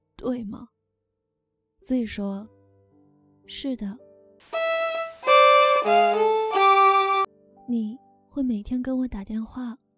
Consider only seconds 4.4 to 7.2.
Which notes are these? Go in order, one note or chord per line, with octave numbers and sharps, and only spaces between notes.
E5
C5 D5
G#3 F5
A4
G4 D6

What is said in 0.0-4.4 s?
对吗？” Z 说：“是的，